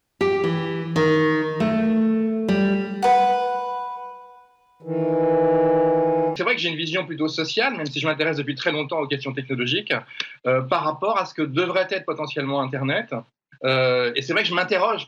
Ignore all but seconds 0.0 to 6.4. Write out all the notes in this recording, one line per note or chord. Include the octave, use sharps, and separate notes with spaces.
G4
E3
D#3
A3
G3
B4 F#5
D#3 E3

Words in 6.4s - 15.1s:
c'est vrai que j'ai une vision plutôt sociale, même si je m'intéresse depuis très longtemps aux questions technologiques, euh, par rapport à ce que devrait être potentiellement Internet. Euh, et c'est vrai que je m'interroge